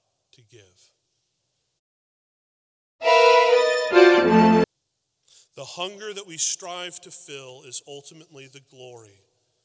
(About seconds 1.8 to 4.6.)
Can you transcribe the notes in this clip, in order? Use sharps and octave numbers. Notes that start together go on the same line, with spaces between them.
A#4 B4 E5 F5
D#5 A6
F4 F#4 C5 D5 A5
F2 F3 A3 A5